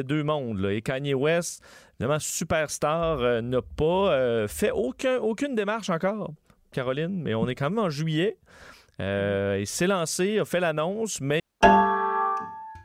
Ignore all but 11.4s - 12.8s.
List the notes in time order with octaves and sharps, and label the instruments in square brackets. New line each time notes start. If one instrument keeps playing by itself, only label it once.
[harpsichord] G3 F4 B4 [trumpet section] A3 G4 [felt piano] A5 G#6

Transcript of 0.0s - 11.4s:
a deux mondes. Et Kanye West, vraiment superstar, n'a pas fait aucun, aucune démarche encore, Caroline, mais on est quand même en juillet. Euh, il s'est lancé, a fait l'annonce, mais